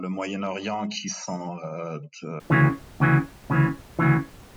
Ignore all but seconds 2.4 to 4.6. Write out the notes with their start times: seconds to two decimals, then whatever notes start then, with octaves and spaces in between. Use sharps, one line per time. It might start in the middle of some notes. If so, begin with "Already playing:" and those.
2.50 D2 C#3 E3
3.00 D2 C#3 E3
3.50 D2 C#3 E3
3.99 D2 C#3 E3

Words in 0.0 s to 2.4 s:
le Moyen-Orient qui sont euh,